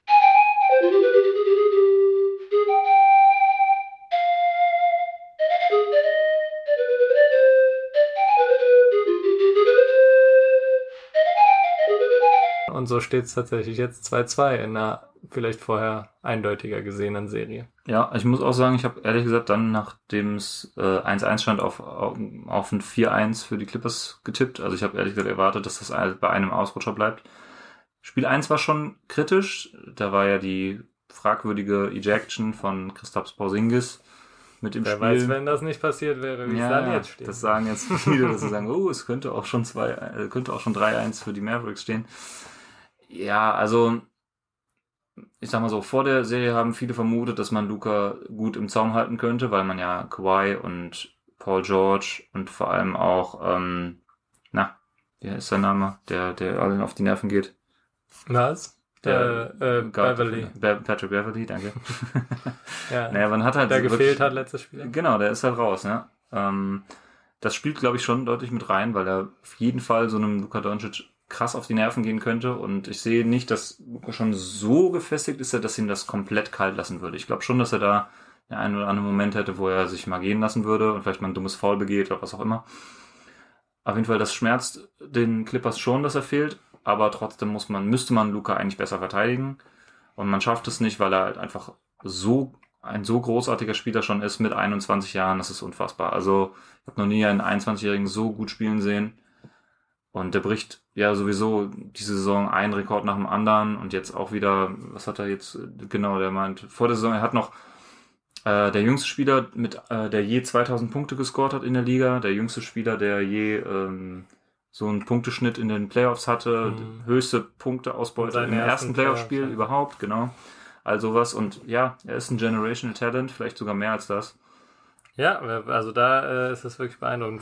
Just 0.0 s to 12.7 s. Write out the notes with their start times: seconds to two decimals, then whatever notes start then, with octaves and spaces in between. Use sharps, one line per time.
0.08 G#5
0.21 G5
0.34 G#5
0.60 G5
0.71 C5
0.82 F4
0.92 G4
1.03 B4
1.13 G4
1.23 G4
1.35 G#4
1.45 G4
1.56 G#4
1.72 G4
2.51 G#4
2.68 G5
2.84 G5
4.12 F5
5.39 D#5
5.50 F5
5.60 F5
5.71 G#4
5.92 D5
6.03 D#5
6.67 D5
6.78 B4
6.89 B4
6.99 B4
7.08 C5
7.15 D5
7.31 C5
7.94 D5
8.16 G5
8.27 G#5
8.38 B4
8.49 C5
8.59 B4
8.91 G#4
9.07 F4
9.23 G4
9.39 G4
9.55 G#4
9.66 B4
9.76 C5
9.87 C5
11.15 D#5
11.26 F5
11.36 G#5
11.46 G5
11.63 F5
11.78 D#5
11.89 G#4
12.00 B4
12.10 B4
12.21 G#5
12.32 G5
12.42 F5